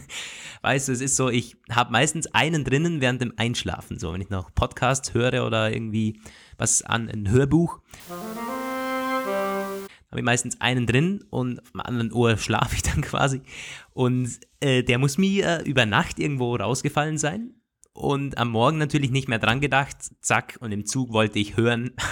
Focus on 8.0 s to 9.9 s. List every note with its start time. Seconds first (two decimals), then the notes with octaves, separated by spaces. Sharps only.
8.09 F3
8.22 A3
8.35 A#3
8.48 C4
9.26 G3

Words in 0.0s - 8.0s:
weißt du, es ist so, ich habe meistens einen drinnen während dem Einschlafen. So, wenn ich noch Podcasts höre oder irgendwie was an, ein Hörbuch,